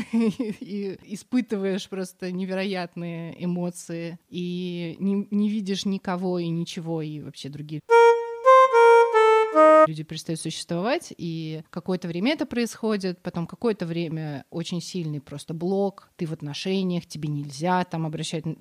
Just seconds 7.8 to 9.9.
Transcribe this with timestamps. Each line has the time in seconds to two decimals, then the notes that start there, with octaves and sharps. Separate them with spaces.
7.91 A#4
8.46 C5
8.73 A#4
9.14 A4
9.54 D#4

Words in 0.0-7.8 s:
и, испытываешь просто невероятные эмоции, и не, не видишь никого и ничего, и вообще другие